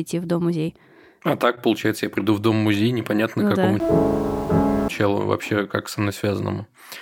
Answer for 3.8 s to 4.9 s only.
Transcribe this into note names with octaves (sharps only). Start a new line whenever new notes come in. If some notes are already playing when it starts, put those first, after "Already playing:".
Already playing: E4
G#1 F#2 D3 G#3
G#1 F#2 D3 G#3